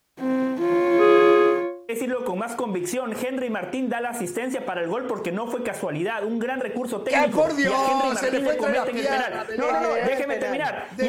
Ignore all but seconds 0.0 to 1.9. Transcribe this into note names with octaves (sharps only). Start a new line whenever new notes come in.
C4
F4 C#5
G#4